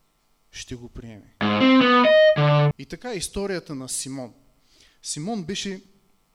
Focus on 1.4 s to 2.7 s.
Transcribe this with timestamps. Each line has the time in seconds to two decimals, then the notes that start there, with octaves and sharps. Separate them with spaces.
1.42 G#2
1.60 C4
1.81 B3
2.05 D#5
2.37 D3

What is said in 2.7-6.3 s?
И така е историята на Симон. Симон беше